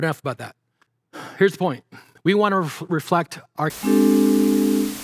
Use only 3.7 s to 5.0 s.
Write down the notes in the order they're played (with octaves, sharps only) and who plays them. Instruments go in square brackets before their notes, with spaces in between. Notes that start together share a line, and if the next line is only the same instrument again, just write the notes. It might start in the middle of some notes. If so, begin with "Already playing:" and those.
[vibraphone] G#3 C4 D4 G4 A4